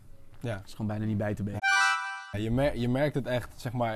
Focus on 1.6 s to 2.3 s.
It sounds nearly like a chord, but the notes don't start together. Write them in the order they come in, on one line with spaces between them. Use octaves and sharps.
G5 F#6 D6 B5 E6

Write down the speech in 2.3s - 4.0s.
Ja, je, mer- je merkt het echt, zeg maar.